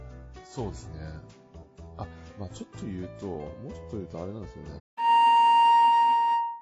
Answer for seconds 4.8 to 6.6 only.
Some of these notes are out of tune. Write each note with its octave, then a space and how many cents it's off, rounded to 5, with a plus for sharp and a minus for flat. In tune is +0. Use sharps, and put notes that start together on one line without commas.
A#5 +0